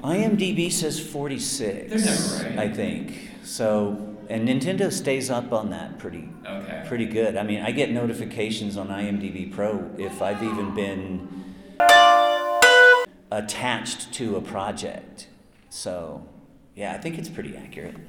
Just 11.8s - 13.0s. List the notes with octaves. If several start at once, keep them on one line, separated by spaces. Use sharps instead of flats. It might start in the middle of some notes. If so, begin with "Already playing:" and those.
Already playing: D4 F4
D5
B4